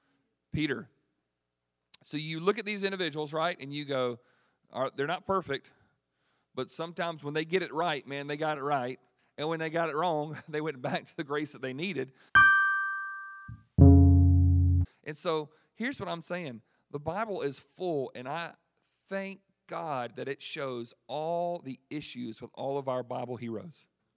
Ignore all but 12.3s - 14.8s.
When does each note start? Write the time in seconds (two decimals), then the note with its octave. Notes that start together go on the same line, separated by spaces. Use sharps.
12.35 D6 G6
13.78 F2 C#3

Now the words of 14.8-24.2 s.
And so here's what I'm saying the Bible is full, and I thank God that it shows all the issues with all of our Bible heroes,